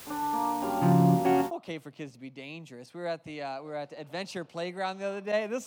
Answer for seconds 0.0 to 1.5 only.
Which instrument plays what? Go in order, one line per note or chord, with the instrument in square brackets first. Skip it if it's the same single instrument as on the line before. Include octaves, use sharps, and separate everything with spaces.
[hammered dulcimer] D3 D4
A#3
F#2 G3 F5
[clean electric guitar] C#3 F3
C#4 F#4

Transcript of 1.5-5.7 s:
okay for kids to be dangerous. We were at the uh, we were at the adventure playground the other day. This